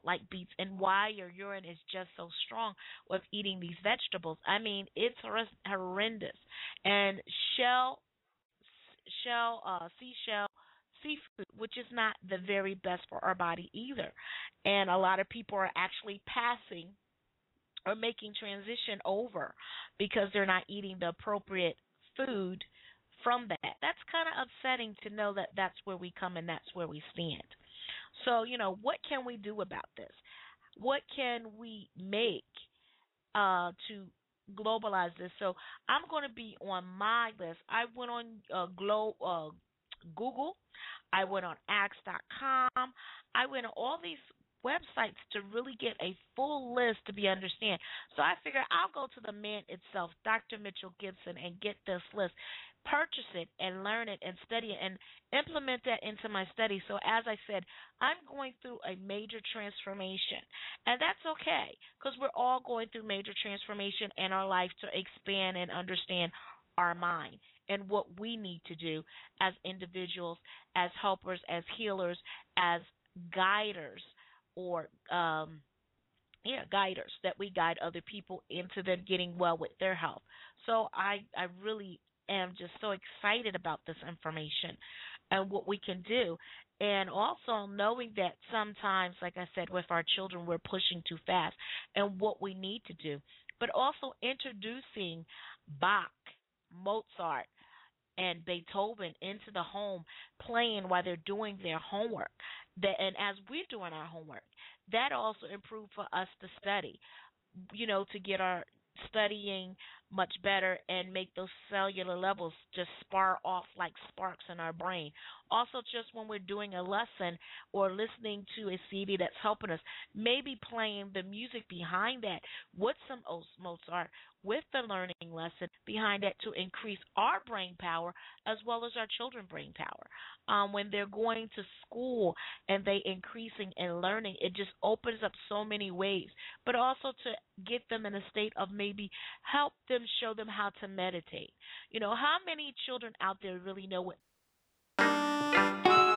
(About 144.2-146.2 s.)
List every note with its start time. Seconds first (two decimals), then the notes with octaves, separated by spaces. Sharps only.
144.99 G3 A#3 D4 D#4
145.53 G3 F4 B4
145.85 G#3 F#4 E6